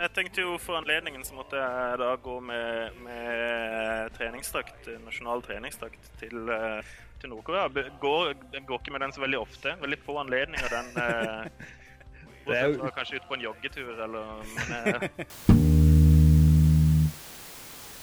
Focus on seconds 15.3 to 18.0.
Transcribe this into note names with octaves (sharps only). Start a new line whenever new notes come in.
D#2 D4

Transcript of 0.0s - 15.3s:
Jeg tenkte jo for anledningen så måtte jeg da gå med, med treningsdrakt, nasjonal treningsdrakt til, eh, til Nord-Korea. Går, går ikke med den så veldig ofte. Veldig få anledninger den eh, det er jo... Kanskje ut på en joggetur, eller men, eh,